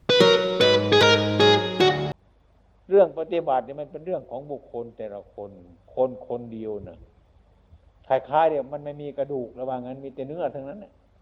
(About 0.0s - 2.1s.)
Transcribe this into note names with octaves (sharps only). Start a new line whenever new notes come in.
B4
F#3 A#4
G#2 B4
G#4
G#2 A#4
F#3 G#4
D2 F#4